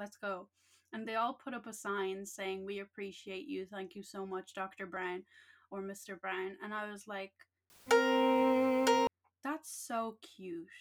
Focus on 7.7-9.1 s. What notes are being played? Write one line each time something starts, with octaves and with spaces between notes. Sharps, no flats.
C4 A#4
A#4